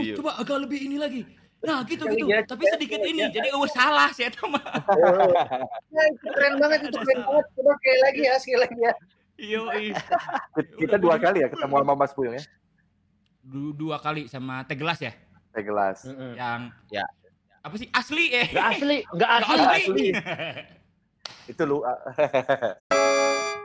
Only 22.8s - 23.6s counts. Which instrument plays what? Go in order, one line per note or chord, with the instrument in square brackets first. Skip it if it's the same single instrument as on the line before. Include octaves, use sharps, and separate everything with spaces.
[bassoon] C#4 [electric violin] G#4 D6 [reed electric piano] E5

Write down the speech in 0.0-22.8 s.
Buyung. Coba agak lebih ini lagi. Nah, gitu gitu. ya, Tapi sedikit ini. Jadi oh salah sih mah. Nah, itu keren banget itu keren banget. Coba sekali lagi ya, sekali lagi ya. Iya, iya. Kita dua kali ya ketemu sama Mas Puyung ya. Du- dua kali sama teh gelas ya Teh gelas. Yang Ya. apa sih asli eh Nggak asli, nggak Nggak asli. asli. Itu lu